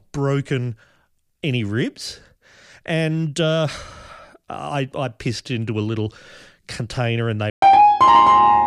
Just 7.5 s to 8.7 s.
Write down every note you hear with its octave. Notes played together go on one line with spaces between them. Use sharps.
G5
G#5
C6
A#5
C6
C6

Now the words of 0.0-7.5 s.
broken any ribs. And uh, I, I pissed into a little container and they